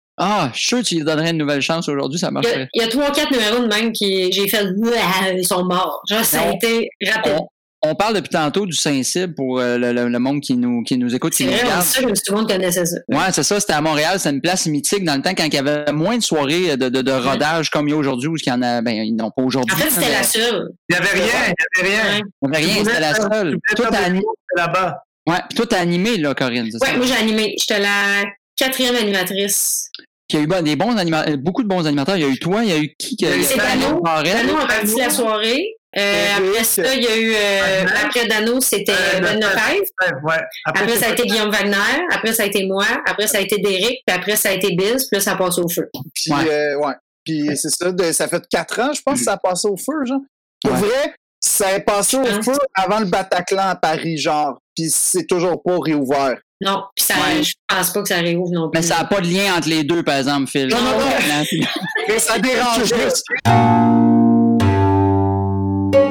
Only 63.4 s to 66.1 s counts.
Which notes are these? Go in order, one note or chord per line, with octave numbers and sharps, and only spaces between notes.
A#2 D4 F#4
G2
C#4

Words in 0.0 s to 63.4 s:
Ah, je suis sûr que tu lui donnerais une nouvelle chance aujourd'hui, ça marcherait. il y a trois, quatre numéros de même qui, j'ai fait, Ouah, ils sont morts. Genre, ça a été rapide. On parle depuis tantôt du Saint-Cybe pour euh, le, le- le monde qui nous, qui nous écoute, qui C'est nous vrai, on regarde. dit ça comme si tout le monde connaissait ça. Ouais, c'est ça, c'était à Montréal, c'est une place mythique dans le temps quand il y avait moins de soirées de, de, de rodage comme il y a aujourd'hui, ou qu'il y en a, ben, ils n'ont pas aujourd'hui. En fait, c'était la seule. Il y avait rien, il y avait rien. Il n'y avait rien, c'était la seule. Choses là-bas. ouais, puis toi, t'as animé, là, Corinne, c'est Ouais, ça? moi, j'ai animé. J'étais la quatrième animatrice. Il y a eu des bons animateurs, beaucoup de bons animateurs. Il y a eu toi, il y a eu qui? qui- C'est Dano. Barrette. Dano a parti la soirée. Euh, après ça, il y a eu, euh, après Dano, c'était Euh, Ben. Ouais. Après, ça a été Guillaume Wagner. Après, ça a été moi. Après, ça a été Derek. Puis après, ça a été Biz. Puis là, ça passe au feu. Puis, Ouais. euh, ouais. Puis c'est ça, de- ça fait quatre ans, je pense, que ça a passé au feu, genre. Pour Ouais. vrai, ça est passé au feu avant le Bataclan à Paris, genre. Puis c'est toujours pas réouvert. Non. Puis ça, Ouais. je pense pas que ça réouvre non plus. Mais ça n'a pas de lien entre les deux, par exemple, Phil. Non, non, non. Mais ça dérange. Juste